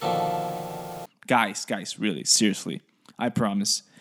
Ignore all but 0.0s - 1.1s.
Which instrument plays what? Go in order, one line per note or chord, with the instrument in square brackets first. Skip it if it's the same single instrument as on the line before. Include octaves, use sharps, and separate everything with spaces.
[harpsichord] B2 D3 D#3 F3 A#3 A4